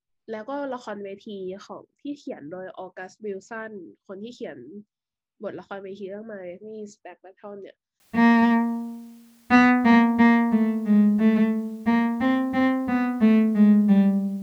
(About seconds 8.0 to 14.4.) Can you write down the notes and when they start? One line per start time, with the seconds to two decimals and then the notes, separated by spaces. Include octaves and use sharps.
8.15 A#3
9.51 B3
9.85 A#3
10.19 A#3
10.52 A3
10.86 G#3
11.19 A3
11.86 A#3
12.21 C4
12.54 C4
12.88 B3
13.21 A3
13.55 G#3
13.89 G3